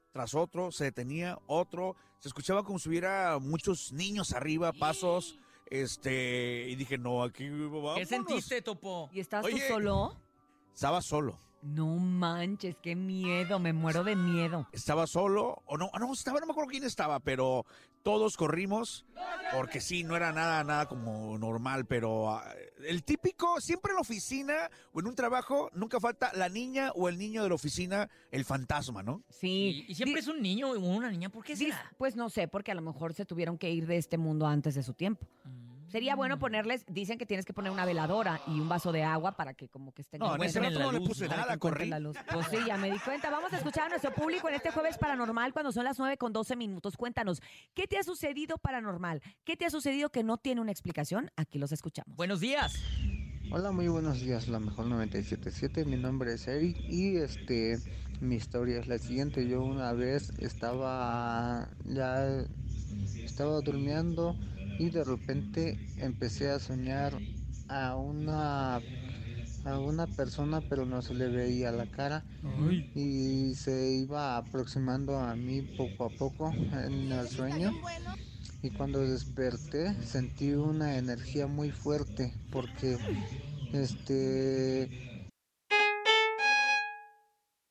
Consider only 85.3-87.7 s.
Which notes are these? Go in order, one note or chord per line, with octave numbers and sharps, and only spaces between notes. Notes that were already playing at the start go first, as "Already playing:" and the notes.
G#4
A4
G#5